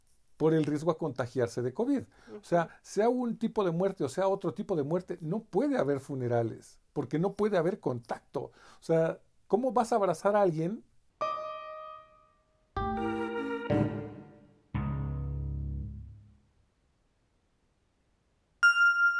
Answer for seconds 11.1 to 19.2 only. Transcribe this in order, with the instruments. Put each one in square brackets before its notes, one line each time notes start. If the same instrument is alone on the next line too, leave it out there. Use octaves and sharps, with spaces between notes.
[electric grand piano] D#5 D6
[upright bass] G#2 A3 [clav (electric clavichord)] G4
[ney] E4 [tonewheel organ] A#4
[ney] C#4
[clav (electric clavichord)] C#2 D3 [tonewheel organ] A2 G3 [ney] D#4
[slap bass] C#2 G#2
[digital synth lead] F6